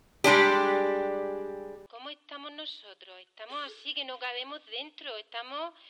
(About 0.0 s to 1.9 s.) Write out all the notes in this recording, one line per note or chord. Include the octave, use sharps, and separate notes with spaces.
G3 G#3 D4 G4